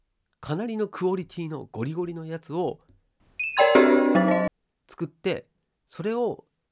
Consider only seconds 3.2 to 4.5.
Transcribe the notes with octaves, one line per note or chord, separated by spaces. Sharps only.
D#7 E7
A#4 C#5 D5 G5 C6 G#6
C4 D4 F#4 G4 C#5 D5
F#3 D#4 A6
C5 D#5